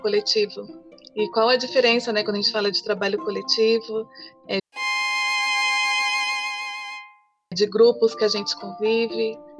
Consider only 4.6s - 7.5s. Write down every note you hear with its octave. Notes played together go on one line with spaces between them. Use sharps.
G#5 C6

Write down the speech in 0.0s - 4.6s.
coletivo e qual a diferença, né, quando a gente fala de trabalho coletivo, é,